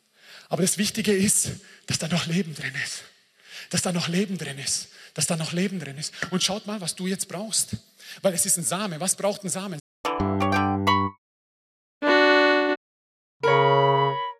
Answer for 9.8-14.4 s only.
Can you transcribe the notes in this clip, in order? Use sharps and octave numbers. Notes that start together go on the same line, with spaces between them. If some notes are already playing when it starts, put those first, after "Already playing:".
D3 E3
G2
G4 C#5
D3 G4 G5
A#5 B5 C#6
D4 F#4
C#3 A#4 C#5 B5